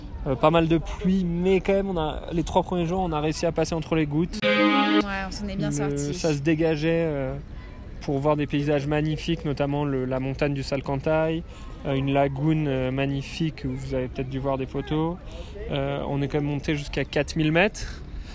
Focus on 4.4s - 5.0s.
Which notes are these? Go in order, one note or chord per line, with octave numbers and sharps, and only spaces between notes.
G#3 C5
D#4
C#4
D#4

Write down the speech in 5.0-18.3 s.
Ouais, on s'en est bien Le- sorti. Ça se dégageait euh, pour voir des paysages magnifiques, notamment le- la montagne du Salcantay, euh, une lagune magnifique où vous avez peut-être dû voir des photos. On est quand même monté jusqu'à 4000 mètres.